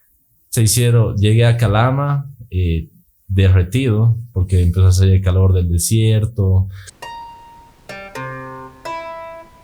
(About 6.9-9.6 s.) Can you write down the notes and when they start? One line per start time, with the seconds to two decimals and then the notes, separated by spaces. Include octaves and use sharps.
7.02 A#5
7.89 G3
8.15 C3
8.85 E4